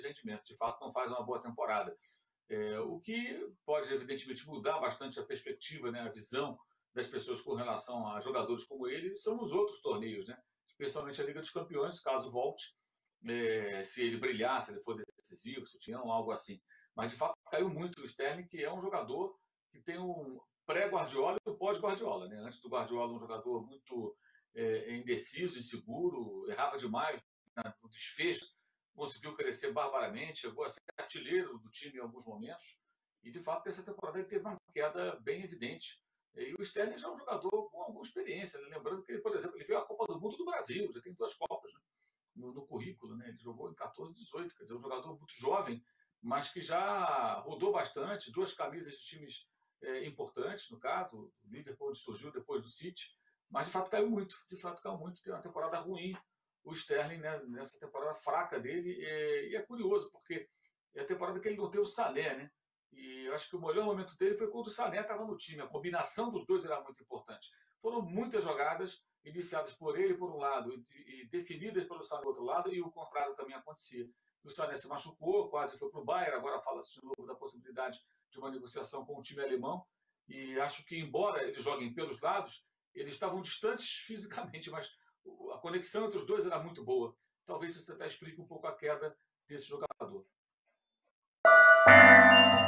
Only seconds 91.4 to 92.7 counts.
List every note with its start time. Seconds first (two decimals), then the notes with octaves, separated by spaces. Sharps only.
91.45 E5 D6 F#6
91.87 G2 B3 C4 E5 A6
92.30 F7